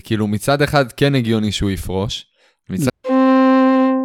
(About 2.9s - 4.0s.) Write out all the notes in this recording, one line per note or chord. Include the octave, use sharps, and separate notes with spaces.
C4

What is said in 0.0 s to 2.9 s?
כאילו מצד אחד כן הגיוני שהוא יפרוש, מצד